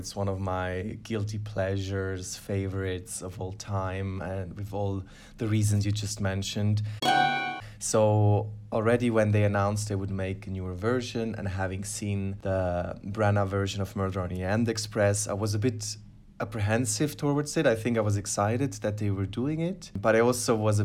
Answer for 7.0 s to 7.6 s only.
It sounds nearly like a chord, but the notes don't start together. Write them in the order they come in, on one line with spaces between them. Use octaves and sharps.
C#6 F#5 G5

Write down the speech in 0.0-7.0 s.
It's one of my guilty pleasures, favorites of all time, and with all the reasons you just mentioned.